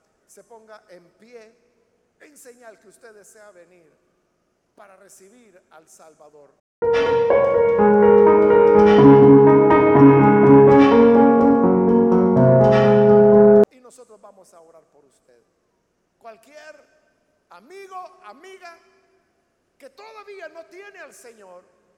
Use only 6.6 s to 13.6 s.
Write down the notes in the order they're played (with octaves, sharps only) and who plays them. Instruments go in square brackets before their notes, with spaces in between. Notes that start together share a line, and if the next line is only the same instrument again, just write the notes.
[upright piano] A#4
A#4
C#5
A#4
G#3
A#4
D#4
A#4
G#3
C#3
C#3
D#4
D#4
C#3
G#3
C#3
C#4
A#3
C#4
C#4
F#3
A#3
F#3
C3
G#3
G#3
G#3
G#3